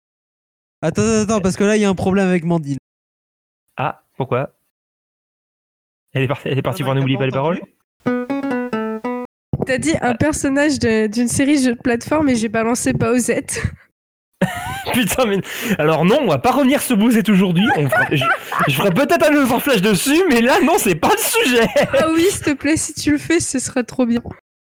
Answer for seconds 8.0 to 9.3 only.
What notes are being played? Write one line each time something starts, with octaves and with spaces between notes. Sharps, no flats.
B3
C#4
C#4
B3
A3
B3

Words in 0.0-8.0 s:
Attends, attends, attends, parce que là, il y a un problème avec Mandine. Ah, pourquoi? Elle est partie, elle est partie Ah, voir t'as N'oublie pas pas les paroles?